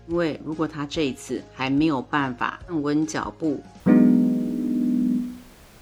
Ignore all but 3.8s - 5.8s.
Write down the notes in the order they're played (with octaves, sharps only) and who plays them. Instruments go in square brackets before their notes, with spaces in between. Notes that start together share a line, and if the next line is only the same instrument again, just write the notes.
[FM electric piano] E3 F#3 G#3 B3 D4 D#4